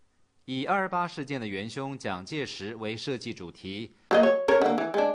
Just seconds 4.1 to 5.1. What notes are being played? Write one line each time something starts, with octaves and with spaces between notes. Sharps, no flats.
F#3 A#3 D#5
C#5
C#4 A#4 C#5
D3 A#3
E3
G#3 D4